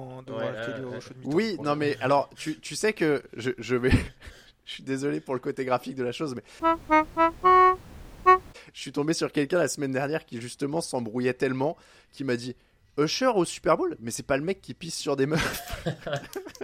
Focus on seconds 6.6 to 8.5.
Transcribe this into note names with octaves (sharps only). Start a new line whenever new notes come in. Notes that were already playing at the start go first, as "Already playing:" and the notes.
E4
D#4
E4
F#4
F#4